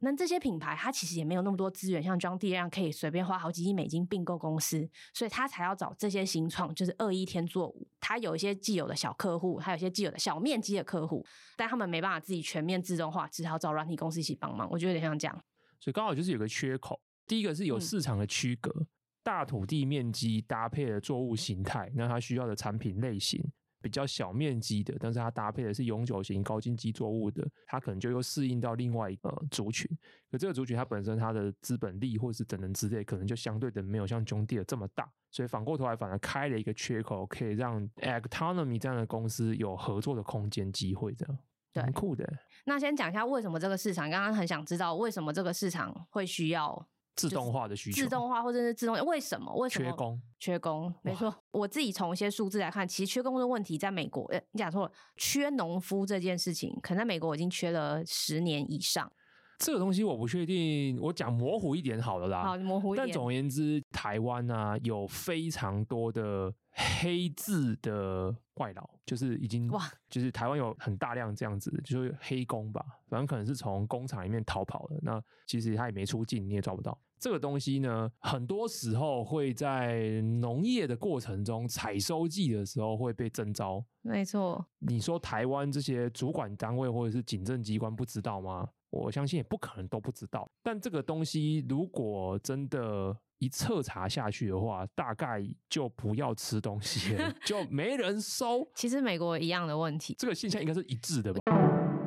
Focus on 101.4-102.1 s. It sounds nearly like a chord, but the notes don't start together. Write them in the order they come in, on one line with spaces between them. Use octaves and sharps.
A3 E3 G3 F#3 D3